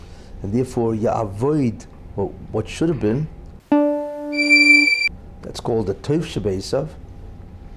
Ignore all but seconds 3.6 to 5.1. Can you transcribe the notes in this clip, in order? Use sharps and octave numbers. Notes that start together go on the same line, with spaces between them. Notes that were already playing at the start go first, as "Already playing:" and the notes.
D4
D7